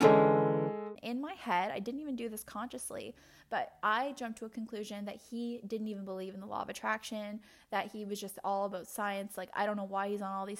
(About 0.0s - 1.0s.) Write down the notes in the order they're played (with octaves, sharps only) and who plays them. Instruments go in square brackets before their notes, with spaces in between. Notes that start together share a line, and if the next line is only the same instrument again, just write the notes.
[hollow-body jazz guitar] D3 E3 C#4 [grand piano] G#3 A4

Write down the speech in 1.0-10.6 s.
in my head. I didn't even do this consciously, but I jumped to a conclusion that he didn't even believe in the law of attraction, that he was just all about science. Like I don't know why he's on all these